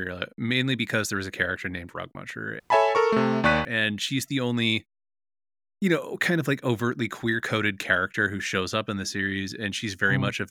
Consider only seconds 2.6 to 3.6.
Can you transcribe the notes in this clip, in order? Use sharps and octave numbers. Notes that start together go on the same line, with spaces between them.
A4 C#5 E5 G#5 A5 B5
A4 A#4 C#6
C3 A3
D#2 D5 C#6 F#6 B6 D#7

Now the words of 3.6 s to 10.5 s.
and she's the only you know kind of like overtly queer coded character who shows up in the series and she's very Mhm. much of